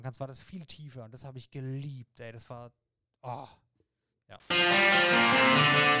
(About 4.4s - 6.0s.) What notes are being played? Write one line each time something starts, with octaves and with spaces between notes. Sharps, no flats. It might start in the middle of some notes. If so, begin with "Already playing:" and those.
F3
G3
F3
A#2
C3
D3
D3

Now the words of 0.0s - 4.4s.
kannst, war das viel tiefer. Und das habe ich geliebt, ey. Das war. Oh.